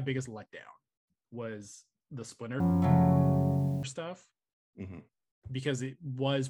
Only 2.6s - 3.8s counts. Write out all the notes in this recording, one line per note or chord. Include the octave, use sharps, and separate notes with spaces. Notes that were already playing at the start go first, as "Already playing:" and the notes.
Already playing: F#2 F3 B3 F4
C#3 F#3 A3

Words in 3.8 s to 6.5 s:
stuff Mhm. because it was